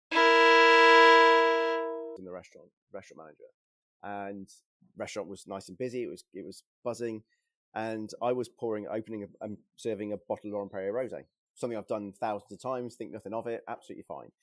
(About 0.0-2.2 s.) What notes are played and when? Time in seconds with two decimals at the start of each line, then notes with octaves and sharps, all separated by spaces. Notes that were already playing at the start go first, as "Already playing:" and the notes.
0.11 E4 A#4